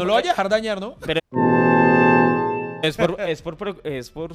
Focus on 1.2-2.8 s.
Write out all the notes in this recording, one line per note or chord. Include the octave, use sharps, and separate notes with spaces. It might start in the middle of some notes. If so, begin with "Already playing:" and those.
A1 B2 G#4 C5 A5